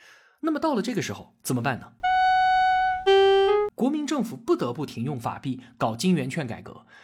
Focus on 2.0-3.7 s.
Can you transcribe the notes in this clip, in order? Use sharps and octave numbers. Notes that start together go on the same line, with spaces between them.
F#5
G4
G#4